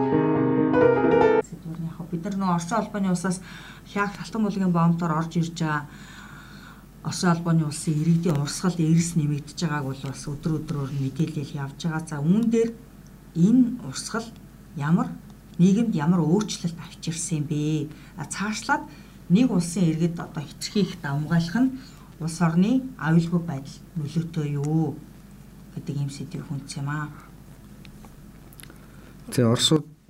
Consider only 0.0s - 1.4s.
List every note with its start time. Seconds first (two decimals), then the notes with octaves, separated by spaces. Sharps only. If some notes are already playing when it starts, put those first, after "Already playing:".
Already playing: C3 G#4
0.12 D#3
0.35 C3
0.58 D#3
0.73 B4
0.81 C3 A#4
0.96 G#4
1.04 E3
1.11 A#4
1.21 A4